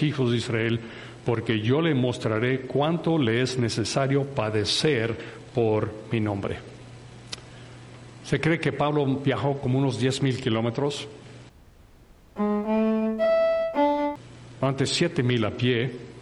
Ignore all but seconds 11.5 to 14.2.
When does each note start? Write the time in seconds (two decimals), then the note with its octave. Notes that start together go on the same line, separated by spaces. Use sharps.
12.37 G#3
12.66 A3
13.19 E5
13.74 D4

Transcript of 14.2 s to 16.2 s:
antes siete mil a pie,